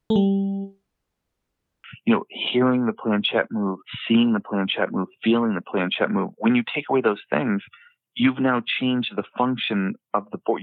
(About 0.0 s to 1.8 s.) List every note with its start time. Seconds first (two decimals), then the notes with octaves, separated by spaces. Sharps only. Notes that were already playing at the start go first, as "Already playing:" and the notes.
0.10 A3
0.16 G3